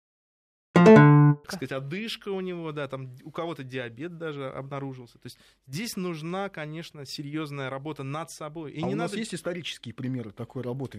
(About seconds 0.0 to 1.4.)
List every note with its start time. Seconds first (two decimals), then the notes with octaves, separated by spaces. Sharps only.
0.76 F3
0.86 A3
0.96 D3